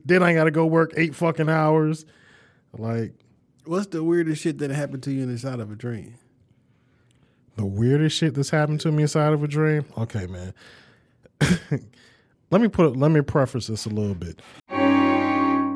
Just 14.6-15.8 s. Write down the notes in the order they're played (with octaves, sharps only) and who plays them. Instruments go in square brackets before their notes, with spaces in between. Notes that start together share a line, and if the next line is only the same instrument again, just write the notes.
[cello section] G2 C#4 D#4 F4 G4 C#5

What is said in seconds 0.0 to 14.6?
Then I gotta go work eight fucking hours. Like What's the weirdest shit that happened to you inside of a dream? the weirdest shit that's happened to me inside of a dream. Okay, man. let me put let me preface this a little bit.